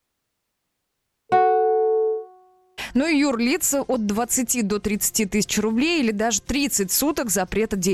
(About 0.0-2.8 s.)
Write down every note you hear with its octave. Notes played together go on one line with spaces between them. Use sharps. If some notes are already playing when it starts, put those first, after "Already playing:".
F#4 A4